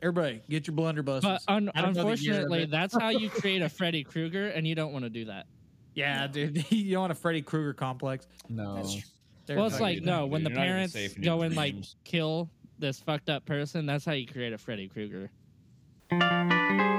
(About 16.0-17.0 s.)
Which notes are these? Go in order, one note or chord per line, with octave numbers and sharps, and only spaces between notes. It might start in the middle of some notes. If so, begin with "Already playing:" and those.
F3
D5 F5
F3
D4 B4 D5
G3
G#4 C5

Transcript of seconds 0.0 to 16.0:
Everybody, get your blunderbusses. But un- I don't know the year of unfortunately, that's how you create a Freddy Krueger, and you don't want to do that. yeah, dude, you don't want a Freddy Krueger complex. No. They're well, it's like no, that, when the dude. You're not even parents safe in your go and like kill this fucked up person, that's how you create a Freddy Krueger.